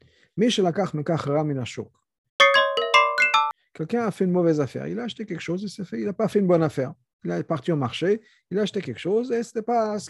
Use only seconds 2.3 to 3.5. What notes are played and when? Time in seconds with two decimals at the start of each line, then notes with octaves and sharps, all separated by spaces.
2.40 C#5 C#6 D#6 A6 C7 C#7
2.54 C#5 D#5 C6 G#6
2.77 A#4 E5
2.94 D5 B5 C6 D6 C7 E7
3.18 F#6 C7 E7
3.34 A5 D6 E6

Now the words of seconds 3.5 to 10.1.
Quelqu'un a fait une mauvaise affaire. Il a acheté quelque chose et fait. Il n'a pas fait une bonne affaire. Il est parti au marché, il a acheté quelque chose et ce n'était pas ce